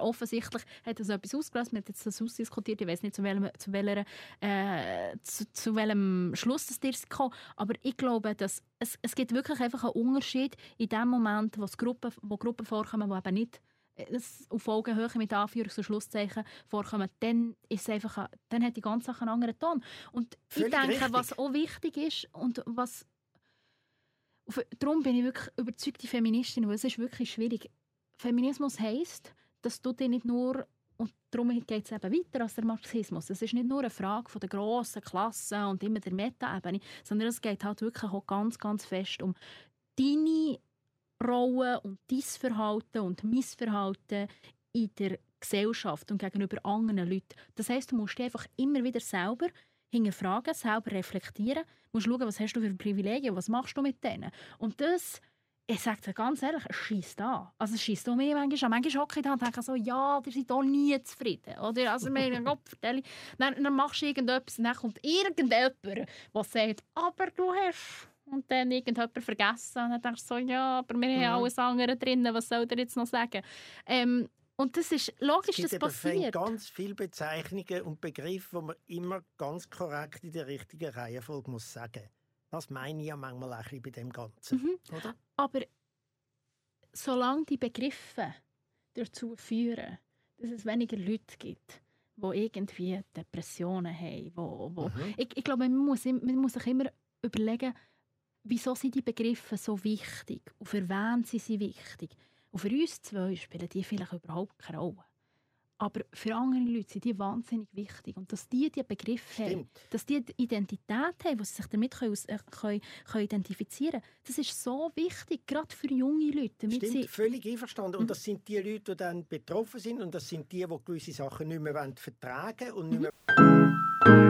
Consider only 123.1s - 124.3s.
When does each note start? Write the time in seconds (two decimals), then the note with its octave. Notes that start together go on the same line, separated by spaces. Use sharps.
123.29 G6
123.37 C#3 E3 G#3 E6
124.02 E6
124.05 A#2 G#3 D#4 G6